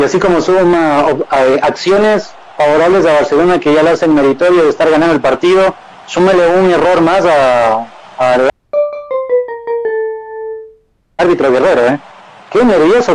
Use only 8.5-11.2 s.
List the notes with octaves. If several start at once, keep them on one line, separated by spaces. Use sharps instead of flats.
D5
D5
C5
B4
A#4
A#4
A4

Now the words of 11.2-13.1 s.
árbitro Guerrero. ¿eh? Qué nervioso